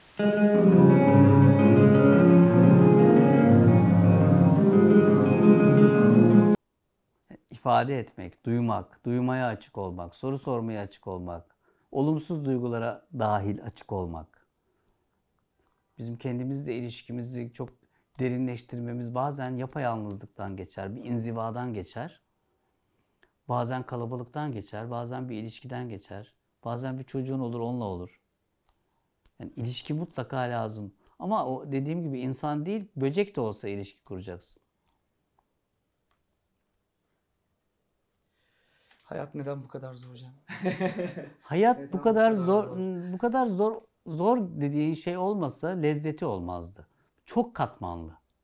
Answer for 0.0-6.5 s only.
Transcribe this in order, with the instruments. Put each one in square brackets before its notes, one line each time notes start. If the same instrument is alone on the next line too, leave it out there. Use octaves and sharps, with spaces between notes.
[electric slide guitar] G#3
G#3
[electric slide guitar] F2 [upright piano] G3
[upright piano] G3
[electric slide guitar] C#3 [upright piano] F3
[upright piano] C3 [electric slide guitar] C#4
[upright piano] G2
[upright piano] G#2 [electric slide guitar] C#3
[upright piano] G2 [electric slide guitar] C#3
[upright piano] G#2 [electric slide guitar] C#4
[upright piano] A#2 [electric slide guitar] G#3
[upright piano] C#3
[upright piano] C3 [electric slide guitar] G#3
[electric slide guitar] C#4
F3
C#4
[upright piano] A#2 [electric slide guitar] F3
[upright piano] C3
[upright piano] C#3 [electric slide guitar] G#3
[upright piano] D#3 [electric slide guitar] G#4
[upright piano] F3 [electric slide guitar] A#3
[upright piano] D#3
[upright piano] C#3 [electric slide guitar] C#4
[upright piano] C3
[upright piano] C#3 [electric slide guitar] A#3
[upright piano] G#2
[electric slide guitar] F2 [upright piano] A#2
[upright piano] G2 [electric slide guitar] C#4
[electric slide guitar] F2 [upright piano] G#2
[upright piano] C3 [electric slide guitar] D#3
[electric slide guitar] F2 [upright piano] C#3
[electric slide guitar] D#3
[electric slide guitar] G#2 [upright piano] G3
[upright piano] F3 [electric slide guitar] G#3
[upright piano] D#3 [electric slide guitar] G#3
[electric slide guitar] G#2 [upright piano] C#3
[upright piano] C3
[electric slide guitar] G#3
[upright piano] F3
[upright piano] D#3 [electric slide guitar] G#3
[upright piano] C#3 [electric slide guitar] G#3
[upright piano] D#3
[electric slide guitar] G#3
A#2
[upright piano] D#3
[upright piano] F3 [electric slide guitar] G#3
[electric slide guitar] G#3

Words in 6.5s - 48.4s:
İfade etmek, duymak, duymaya açık olmak, soru sormaya açık olmak, olumsuz duygulara dahil açık olmak. Bizim kendimizle ilişkimizi çok derinleştirmemiz bazen yapayalnızlıktan geçer, bir inzivadan geçer. Bazen kalabalıktan geçer, bazen bir ilişkiden geçer. Bazen bir çocuğun olur, onunla olur. Yani ilişki mutlaka lazım. Ama o dediğim gibi insan değil, böcek de olsa ilişki kuracaksın. Hayat neden bu kadar zor Cem? Hayat bu kadar zor, bu kadar zor zor dediğin şey olmasa lezzeti olmazdı. Çok katmanlı